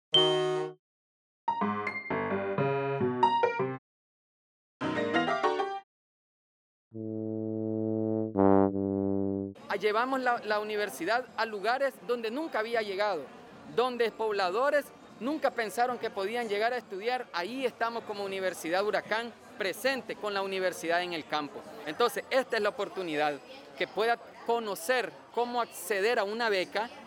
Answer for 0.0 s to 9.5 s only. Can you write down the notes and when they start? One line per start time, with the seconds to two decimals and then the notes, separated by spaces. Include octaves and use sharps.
0.14 D#3 F#4 G7
1.48 A#5
1.61 G#2
1.87 C7
2.10 G1
2.30 G2
2.58 C#3
3.00 B2
3.23 A#5
3.43 A#4
3.59 C3
4.81 F#2 B2 D#3 F#3
4.95 G#2 A#3 D4 A#6
5.14 E3 B3 F5 C6 A#6 F7
5.27 G4 E5 F5 D6
5.43 D4 F#4 A4 G5 A#5 C#6
5.59 G4
6.94 A2
8.35 G2
8.73 G2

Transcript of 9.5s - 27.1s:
llevamos la, la universidad a lugares donde nunca había llegado, donde pobladores nunca pensaron que podían llegar a estudiar, ahí estamos como Universidad Huracán presente con la universidad en el campo. Entonces, esta es la oportunidad que pueda conocer cómo acceder a una beca